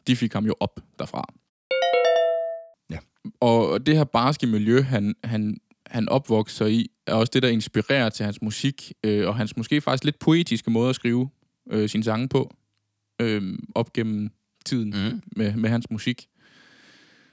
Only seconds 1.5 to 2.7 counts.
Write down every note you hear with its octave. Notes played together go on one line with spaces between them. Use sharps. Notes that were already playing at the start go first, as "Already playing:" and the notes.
C5
F5
B4
E5
E5